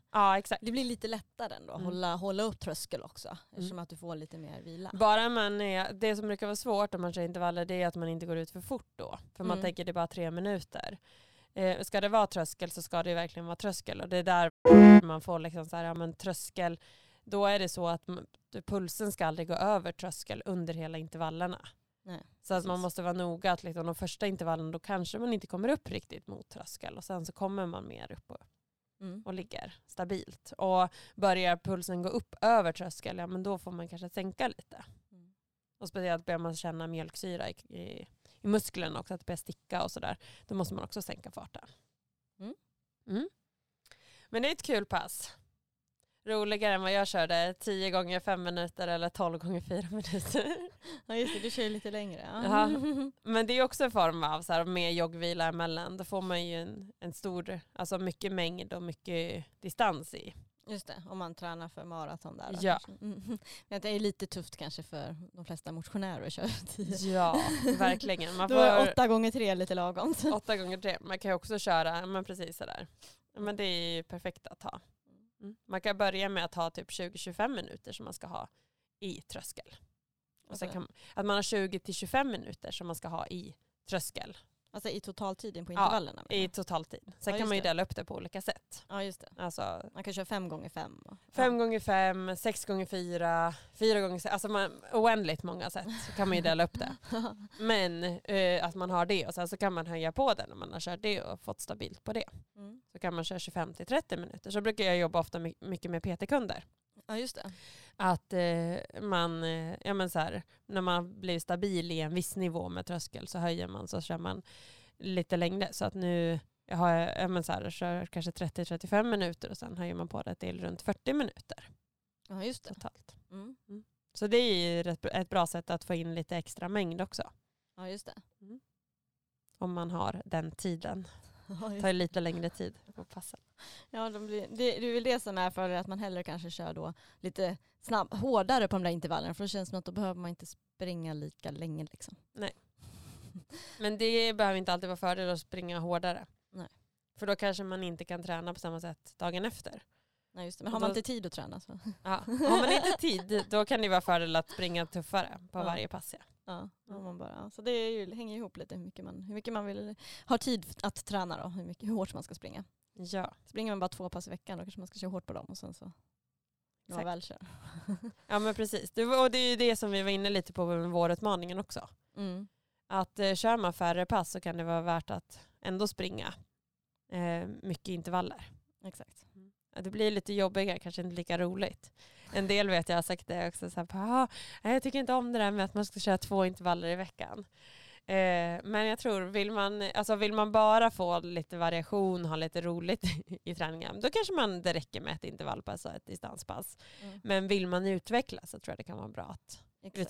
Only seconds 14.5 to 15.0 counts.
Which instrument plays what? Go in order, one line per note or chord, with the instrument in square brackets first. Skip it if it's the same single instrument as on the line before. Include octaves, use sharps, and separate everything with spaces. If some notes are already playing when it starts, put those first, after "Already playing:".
[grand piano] B4
[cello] G#3 [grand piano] F4 G#4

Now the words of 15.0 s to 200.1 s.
man får liksom så här, ja men tröskel, då är det så att pulsen ska aldrig gå över tröskel under hela intervallerna. Nej, Så att man måste vara noga att liksom, de första intervallen då kanske man inte kommer upp riktigt mot tröskel och sen så kommer man mer upp och, Mm. och ligger stabilt. Och börjar pulsen gå upp över tröskel, ja men då får man kanske sänka lite. Mm. Och speciellt börjar man känna mjölksyra i, i, i musklerna också, att det börjar sticka och sådär. Då måste man också sänka farten. Mm. Mm. Men det är ett kul pass. Roligare än vad jag körde, 10 gånger 5 minuter eller 12 gånger 4 minuter. Ja just det, du kör ju lite längre. Ja. Ja. Men det är också en form av så här, med joggvila emellan. Då får man ju en, en stor, alltså mycket mängd och mycket distans i. Just det, om man tränar för maraton där. Ja. Mm. Men det är lite tufft kanske för de flesta motionärer att köra tio. Ja, verkligen. Man Då är får åtta gånger tre lite lagom. åtta gånger tre. Man kan ju också köra, men precis sådär. Men det är ju perfekt att ha. Mm. Man kan börja med att ha typ 20-25 minuter som man ska ha i tröskel. Och Alltså- kan, att man har 20-25 minuter som man ska ha i tröskel Alltså i totaltiden på Ja, intervallerna. menar i totaltid. Sen Ja, kan man ju dela upp det på olika sätt. Ja just det. Alltså Man kan köra fem gånger fem. fem gånger fem, sex gånger fyra, fyra gånger sex. Alltså man, oändligt många sätt så kan man ju dela upp det. Men eh, att man har det och sen så kan man höja på det när man har kört det och fått stabilt på det. Mm. Så kan man köra 25-30 minuter. Så brukar jag jobba ofta my- mycket med PT-kunder. Ja just det. Att eh, man, eh, ja men så här, när man blir stabil i en viss nivå med tröskel så höjer man så kör man lite längre. Så att nu jag har jag ja men så här, kör kanske 30-35 minuter och sen höjer man på det till runt 40 minuter Ja just det. totalt. Mm. Så det är ju ett bra sätt att få in lite extra mängd också. Ja just det. Om man har den tiden. Det tar lite längre tid på passen. Ja, de blir, det, det är väl det som är för att man hellre kanske kör då lite snabb, hårdare på de där intervallerna för då känns det som att då behöver man inte springa lika länge. Liksom. Men det behöver inte alltid vara fördel att springa hårdare. Nej. För då kanske man inte kan träna på samma sätt dagen efter. Nej, just det. Men har Och man då- inte tid att träna så. Ja. Har man inte tid då kan det vara fördel att springa tuffare på Ja. varje pass. Ja. Ja, om man bara. Så det ju, hänger ihop lite hur mycket man, hur mycket man vill ha tid att träna då, hur, mycket, hur hårt man ska springa. Ja. Springer man bara två pass i veckan då kanske man ska köra hårt på dem och sen så när man väl kör. ja men precis. Det, och det är ju det som vi var inne lite på med vårutmaningen också. Mm. Att eh, kör man färre pass så kan det vara värt att ändå springa eh, mycket intervaller. Exakt. Ja, Det blir lite jobbigare, kanske inte lika roligt. En del vet jag har sagt det också, så här, "Ah, jag tycker inte om det där med att man ska köra två intervaller i veckan. Eh, men jag tror, vill man, alltså vill man bara få lite variation, ha lite roligt i träningen, då kanske man, det räcker med ett intervallpass och ett distanspass. Mm. Men vill man utvecklas så tror jag det kan vara bra att Exakt.